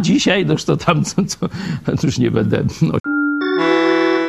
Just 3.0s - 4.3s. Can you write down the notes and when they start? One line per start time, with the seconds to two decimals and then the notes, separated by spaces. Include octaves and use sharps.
3.04 D4 F6
3.41 F#4 A6
3.58 E3 C#6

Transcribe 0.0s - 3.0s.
dzisiaj, noż to tam, co, co, już nie będę o